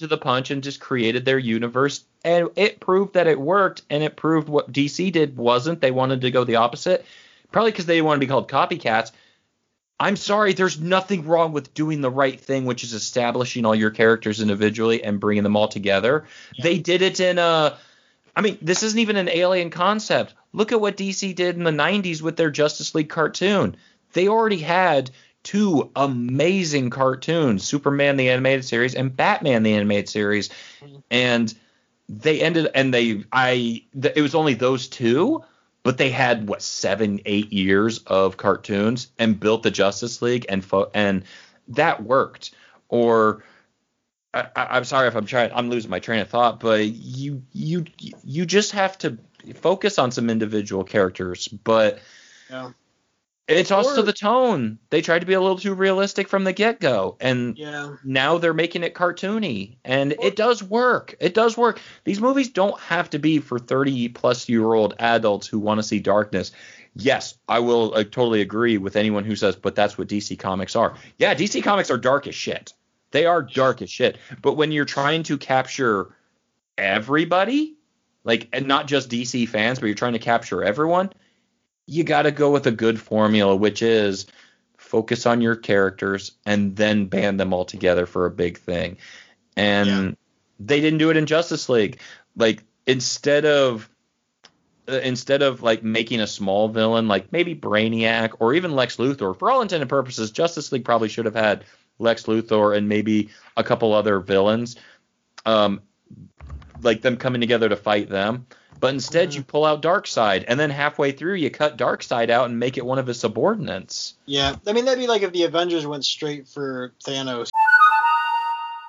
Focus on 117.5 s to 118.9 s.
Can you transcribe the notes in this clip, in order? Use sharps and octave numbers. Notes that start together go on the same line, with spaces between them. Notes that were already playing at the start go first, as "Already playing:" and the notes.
A5
F#6
D#6
A5
A#5